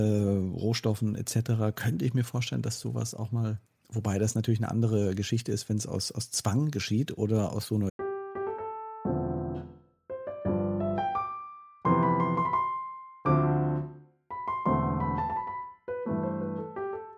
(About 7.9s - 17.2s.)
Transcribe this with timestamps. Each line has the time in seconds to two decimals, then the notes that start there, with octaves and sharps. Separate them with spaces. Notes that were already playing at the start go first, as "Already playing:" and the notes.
7.99 G4
8.35 G4
8.47 A4
8.58 A4
9.05 E1 E2 D3 F3 C4
10.10 C5
10.27 D5
10.45 G1 G2 F3 D5
10.80 E5
10.98 G5
11.15 D6
11.85 F2 C3 E3 B3 C6
12.03 B5
12.20 C6
12.37 C6
12.45 B5
12.53 C6
13.25 D2 D3 F3 C4 D6
14.31 B5
14.48 C6
14.66 E1 E2 D3 A3 C4 C6
15.00 B5
15.18 A5
15.30 A5
15.36 B5
15.47 B5
15.88 B4
16.06 G2 E3 A3 B4
16.23 C5
16.41 B4
16.58 A4
16.76 G4
16.93 A4